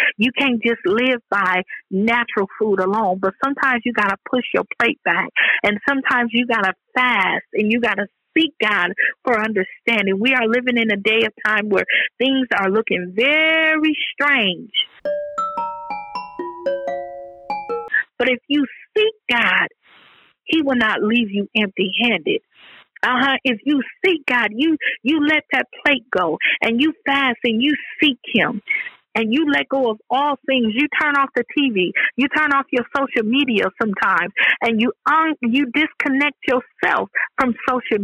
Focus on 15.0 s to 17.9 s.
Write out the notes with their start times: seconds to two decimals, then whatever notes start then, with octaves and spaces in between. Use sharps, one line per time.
15.05 D5
15.38 E6
15.57 A#5
15.90 G#5
16.15 B5
16.39 F4
16.66 C#5
16.87 F5
17.50 G#5
17.69 A#4